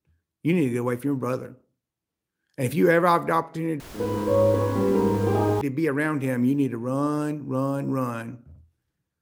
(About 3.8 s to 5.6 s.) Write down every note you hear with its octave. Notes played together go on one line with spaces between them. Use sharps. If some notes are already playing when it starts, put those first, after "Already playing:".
G#2
B4
G#2
C#5
G#2
C#4 B4
G3
G#2 A#4
G#2
G4
D#4 G#4